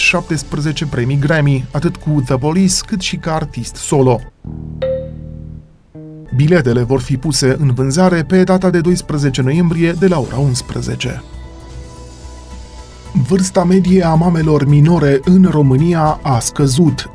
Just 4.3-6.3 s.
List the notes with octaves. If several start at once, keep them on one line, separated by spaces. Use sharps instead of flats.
D#1 D#2
C5
D#3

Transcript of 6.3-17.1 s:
Biletele vor fi puse în vânzare pe data de 12 noiembrie de la ora 11. Vârsta medie a mamelor minore în România a scăzut.